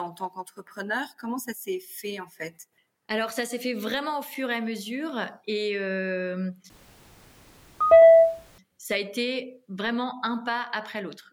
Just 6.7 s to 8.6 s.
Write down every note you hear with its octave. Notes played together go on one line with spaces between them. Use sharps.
D#6
E5
E5